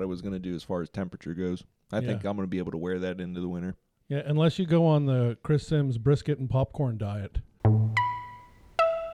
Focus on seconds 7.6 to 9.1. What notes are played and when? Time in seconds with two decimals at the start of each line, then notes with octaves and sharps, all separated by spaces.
7.65 A2
7.97 B5
8.79 E5